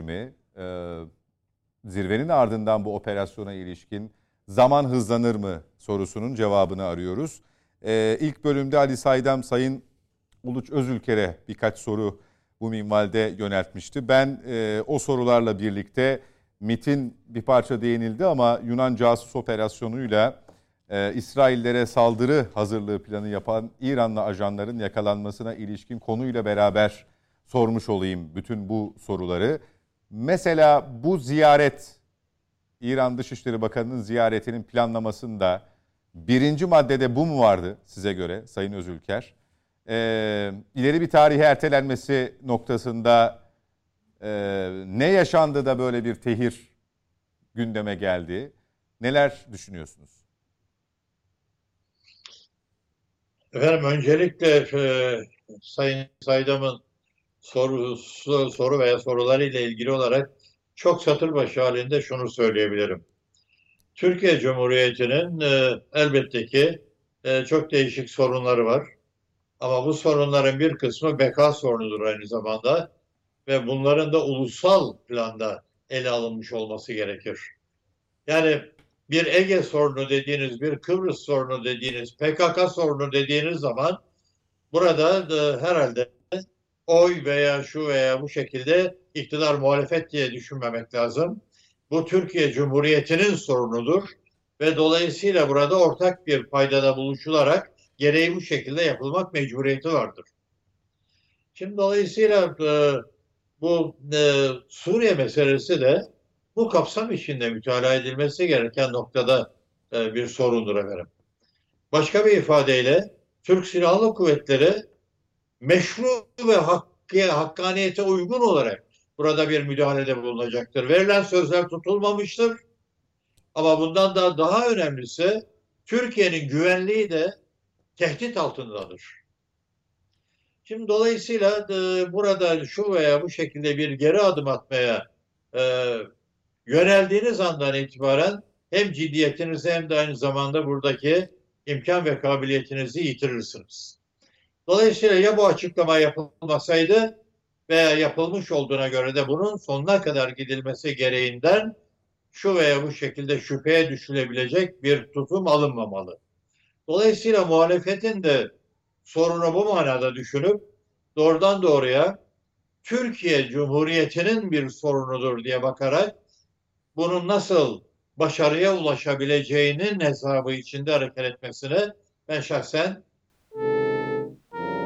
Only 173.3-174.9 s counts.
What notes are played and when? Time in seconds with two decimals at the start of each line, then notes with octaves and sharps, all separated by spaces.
173.55 C#2 C3 D#3 A4
174.53 F2 C#3 E3 G3 A#4